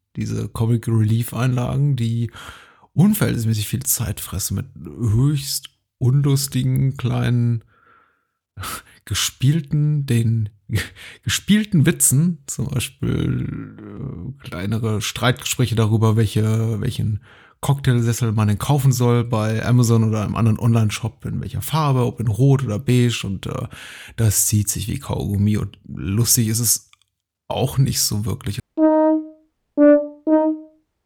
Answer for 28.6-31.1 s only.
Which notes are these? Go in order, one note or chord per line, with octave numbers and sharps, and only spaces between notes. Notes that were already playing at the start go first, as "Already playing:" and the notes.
D#4
D4
D#4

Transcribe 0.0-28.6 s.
diese Comic Relief Einlagen, die unverhältnismäßig viel Zeit fressen mit höchst unlustigen kleinen gespielten, den gespielten Witzen, zum Beispiel äh, kleinere Streitgespräche darüber, welche, welchen Cocktailsessel man denn kaufen soll bei Amazon oder einem anderen Online-Shop, in welcher Farbe, ob in Rot oder Beige. Und äh, das zieht sich wie Kaugummi. Und lustig ist es auch nicht so wirklich.